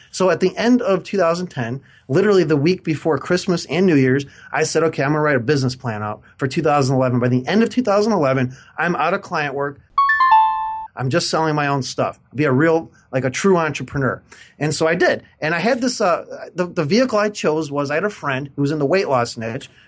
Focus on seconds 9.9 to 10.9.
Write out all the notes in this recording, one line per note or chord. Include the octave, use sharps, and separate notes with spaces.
C#6
A6
C6
A5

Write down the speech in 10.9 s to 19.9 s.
I'm just selling my own stuff. Be a real, like a true entrepreneur. And so I did. And I had this, uh, the, the vehicle I chose was I had a friend who was in the weight loss niche